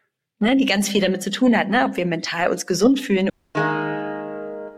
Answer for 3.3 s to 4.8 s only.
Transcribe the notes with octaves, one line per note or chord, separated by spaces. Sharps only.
D#3 G#3 A#3